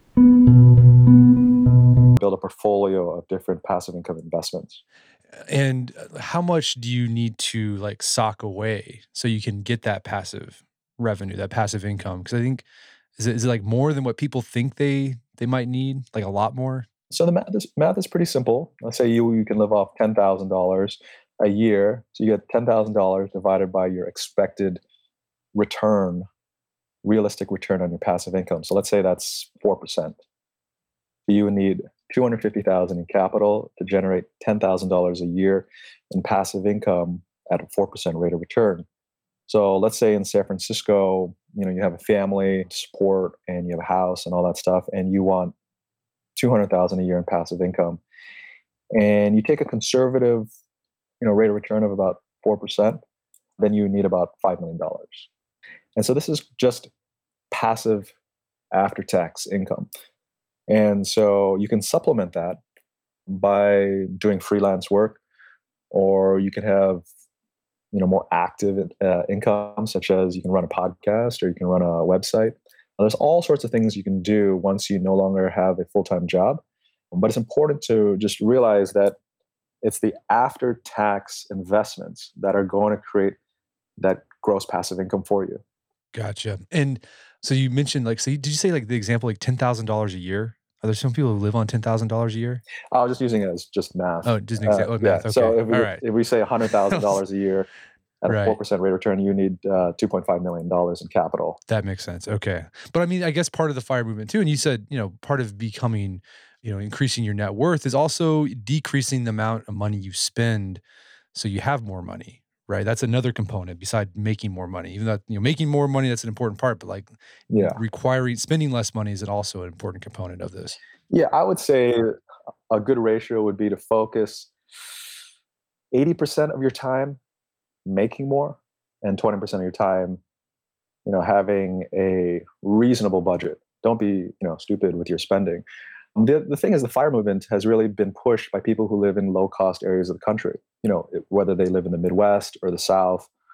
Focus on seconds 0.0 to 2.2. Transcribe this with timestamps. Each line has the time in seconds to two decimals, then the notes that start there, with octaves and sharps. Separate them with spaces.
0.17 B3
0.47 B2
0.77 B2
1.07 B3
1.37 B3
1.66 B2
1.97 B2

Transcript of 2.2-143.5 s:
build a portfolio of different passive income investments. And uh, how much do you need to like sock away so you can get that passive revenue, that passive income? Because I think is it, is it like more than what people think they they might need, like a lot more? So the math is math is pretty simple. Let's say you you can live off ten thousand dollars a year. So you get $10,000 divided by your expected return, realistic return on your passive income. So let's say that's 4%. You would need 250,000 in capital to generate $10,000 a year in passive income at a 4% rate of return. So let's say in San Francisco, you know, you have a family support and you have a house and all that stuff and you want 200,000 a year in passive income. And you take a conservative you know rate of return of about 4%, then you need about $5 million. And so this is just passive after tax income. And so you can supplement that by doing freelance work, or you can have you know more active uh, income, such as you can run a podcast or you can run a website. Now, there's all sorts of things you can do once you no longer have a full time job But it's important to just realize that it's the after tax investments that are going to create that gross passive income for you. Gotcha. And so you mentioned like, so did you say like the example, like $10,000 a year? Are there some people who live on ten thousand dollars a year? I was just using it as just math. Oh, just an example. Uh, yeah. Okay. So if we, right. if we say hundred thousand dollars a year at a four percent rate of return, you need uh, two point five million dollars in capital. That makes sense. Okay, but I mean, I guess part of the fire movement too, and you said you know part of becoming you know increasing your net worth is also decreasing the amount of money you spend, so you have more money right? That's another component beside making more money. Even though you know making more money that's an important part, but like yeah, requiring spending less money is also an important component of this. Yeah, I would say a good ratio would be to focus 80% of your time making more and 20% of your time you know having a reasonable budget. Don't be, you know, stupid with your spending. The, the thing is, the fire movement has really been pushed by people who live in low cost areas of the country, you know, whether they live in the Midwest or the South,